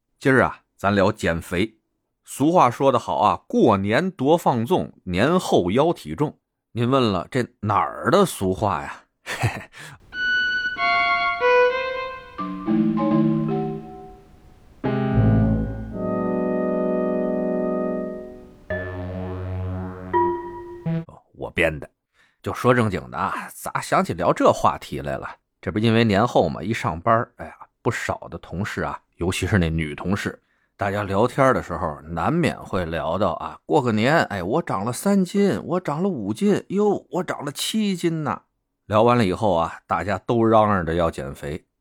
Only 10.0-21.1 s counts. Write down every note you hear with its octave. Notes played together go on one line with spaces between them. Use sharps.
F#6
F5 C#6
B4
C5
F#3 D4 D6
E3 F#3 G#3 A3 D#4 E4
D#4 C#5 G#5 C6
D#3 F#3 A3 E4 C6
G4 F#5
C3 G#3
A1
F#3 G#3 B3 D4 D#5
F#2 D#5
F4
E3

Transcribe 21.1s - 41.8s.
我编的。就说正经的啊，咋想起聊这话题来了？这不因为年后嘛，一上班，哎呀，不少的同事啊，尤其是那女同事。大家聊天的时候，难免会聊到啊，过个年，哎，我长了三斤，我长了五斤，哟，我长了七斤呐。聊完了以后啊，大家都嚷嚷着要减肥。